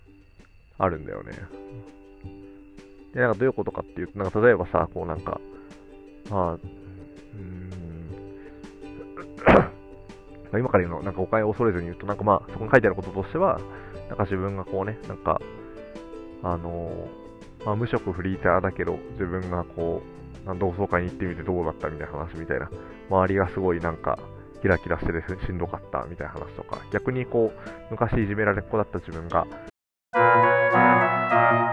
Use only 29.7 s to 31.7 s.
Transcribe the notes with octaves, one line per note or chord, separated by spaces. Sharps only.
A#2 A#3 B4
C#5
A#2 F#3 B3 C#5
E5
A#2 A#3 D#5